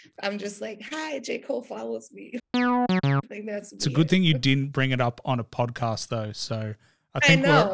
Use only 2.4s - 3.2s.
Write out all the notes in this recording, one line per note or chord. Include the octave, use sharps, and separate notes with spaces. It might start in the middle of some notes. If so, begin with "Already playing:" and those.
B3
F#3
C#3